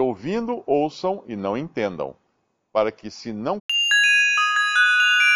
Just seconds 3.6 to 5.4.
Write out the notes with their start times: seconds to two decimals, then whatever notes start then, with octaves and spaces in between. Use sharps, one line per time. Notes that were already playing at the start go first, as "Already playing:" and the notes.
3.70 F7
3.91 G#6
4.04 D#7
4.38 D#6
4.56 G#6
4.76 F#6
5.00 F7
5.20 D7